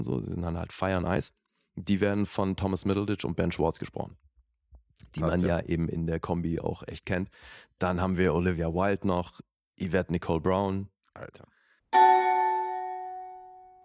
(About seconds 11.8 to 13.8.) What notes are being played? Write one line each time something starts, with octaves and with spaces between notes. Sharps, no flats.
F#4 A5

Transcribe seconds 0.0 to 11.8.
So, sind dann halt Fire and Eis. Die werden von Thomas Middleditch und Ben Schwartz gesprochen. Die Passt man ja. ja eben in der Kombi auch echt kennt. Dann haben wir Olivia Wilde noch, Yvette Nicole Brown, Alter.